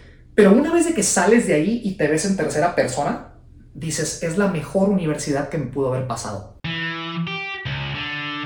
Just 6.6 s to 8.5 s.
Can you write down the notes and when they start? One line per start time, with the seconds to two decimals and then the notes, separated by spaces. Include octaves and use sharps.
6.65 E3
7.27 G4
7.66 C#2
7.95 D3